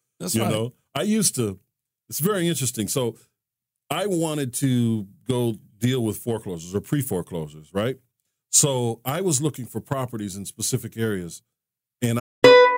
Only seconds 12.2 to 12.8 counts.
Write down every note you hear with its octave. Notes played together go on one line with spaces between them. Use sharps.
B4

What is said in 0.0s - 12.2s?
That's you right. know, I used to. It's very interesting. So, I wanted to go deal with foreclosures or pre foreclosures, right? So I was looking for properties in specific areas, and